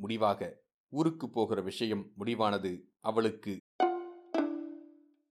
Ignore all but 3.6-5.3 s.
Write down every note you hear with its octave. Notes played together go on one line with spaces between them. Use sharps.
F4 F#5
D4 E4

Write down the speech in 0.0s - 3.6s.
முடிவாக ஊருக்கு போகிற விஷயம் முடிவானது அவளுக்கு